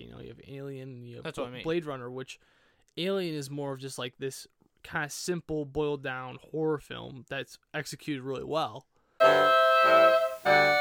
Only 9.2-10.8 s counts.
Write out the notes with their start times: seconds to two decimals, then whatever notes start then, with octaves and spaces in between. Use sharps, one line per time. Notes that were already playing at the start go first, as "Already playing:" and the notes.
9.21 G2 D3 F#3 C5 E5
9.83 A2 G3
10.46 D2 D3 G3 D5 F#5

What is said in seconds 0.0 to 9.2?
You know, you have Alien, and you have That's what I mean. Blade Runner, which Alien is more of just like this kind of simple, boiled down horror film that's executed really well.